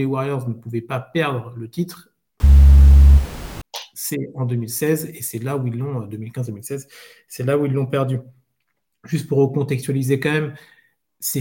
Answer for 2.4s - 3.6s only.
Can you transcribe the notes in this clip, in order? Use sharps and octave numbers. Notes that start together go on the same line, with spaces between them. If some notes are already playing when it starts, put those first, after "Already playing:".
C#2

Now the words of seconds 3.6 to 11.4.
c'est en 2016 et c'est là où ils l'ont, 2015-2016, c'est là où ils l'ont perdu juste pour recontextualiser quand même, ces